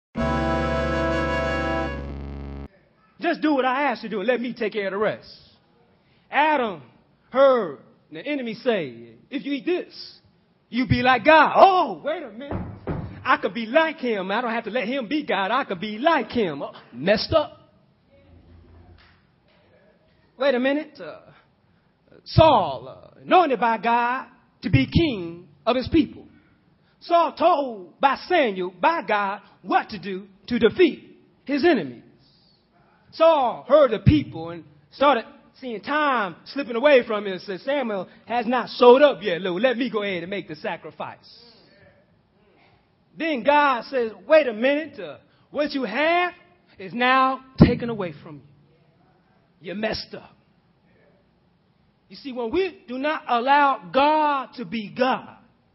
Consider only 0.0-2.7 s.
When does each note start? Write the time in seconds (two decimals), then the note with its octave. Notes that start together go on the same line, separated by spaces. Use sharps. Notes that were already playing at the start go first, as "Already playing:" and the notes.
0.17 C#2 D#3 A#3 C4 E4 B4 C#5